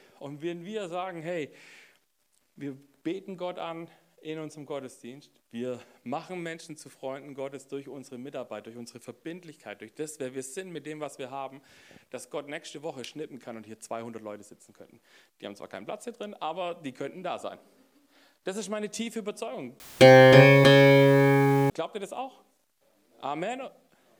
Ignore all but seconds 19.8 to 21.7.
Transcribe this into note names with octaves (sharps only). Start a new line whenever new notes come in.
C3
C#3
C#3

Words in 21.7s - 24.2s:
Glaubt ihr das auch? Amen.